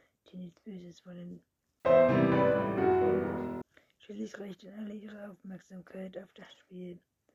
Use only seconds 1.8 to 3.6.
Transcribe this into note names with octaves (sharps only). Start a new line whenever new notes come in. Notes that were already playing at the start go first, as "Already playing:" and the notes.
E2 C5 E5
C3 E3 G3
A1 B4 D5
A2 G3
F#2 F#4
E3 G3 B3
E1